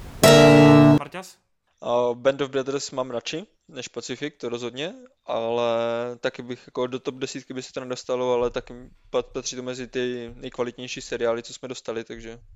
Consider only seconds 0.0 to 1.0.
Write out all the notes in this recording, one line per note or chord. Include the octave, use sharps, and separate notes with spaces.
A#2 D3 A#4 E5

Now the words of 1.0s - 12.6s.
Marťas? A Band of Brothers mám radši než Pacific, to rozhodně, ale taky bych jako do top 10 by se to nedostalo, ale taky pat- patří to mezi ty nejkvalitnější seriály, co jsme dostali, takže